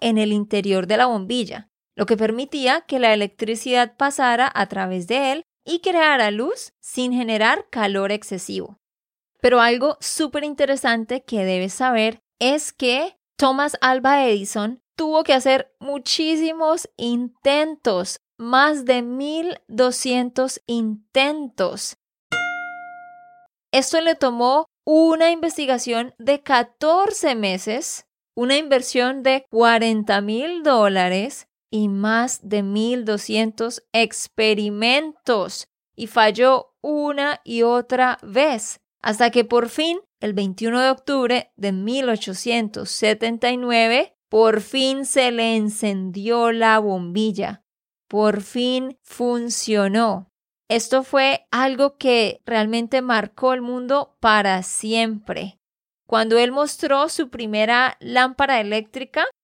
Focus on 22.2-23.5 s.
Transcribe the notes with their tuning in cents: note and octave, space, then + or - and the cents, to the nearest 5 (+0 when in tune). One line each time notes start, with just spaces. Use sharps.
F5 +25